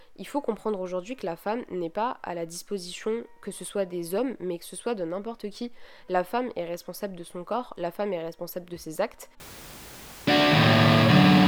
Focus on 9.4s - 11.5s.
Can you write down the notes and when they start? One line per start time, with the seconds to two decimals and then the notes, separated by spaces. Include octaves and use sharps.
10.28 D4 F#4
10.52 D#2 A2
11.09 F#2 D3